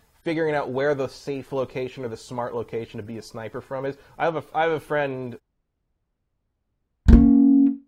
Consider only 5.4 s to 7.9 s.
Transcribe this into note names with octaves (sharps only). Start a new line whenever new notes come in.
A#3 C#4